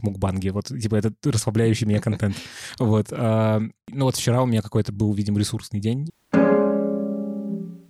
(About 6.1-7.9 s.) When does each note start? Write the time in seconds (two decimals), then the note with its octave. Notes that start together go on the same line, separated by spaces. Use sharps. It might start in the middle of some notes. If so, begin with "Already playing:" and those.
6.33 F3 G3 G#3 C#4